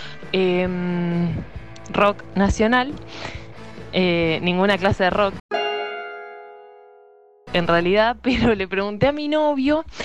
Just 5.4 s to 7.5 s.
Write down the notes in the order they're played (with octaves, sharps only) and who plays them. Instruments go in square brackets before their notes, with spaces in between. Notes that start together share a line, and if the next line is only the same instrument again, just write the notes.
[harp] G#4 B4 F5 F#5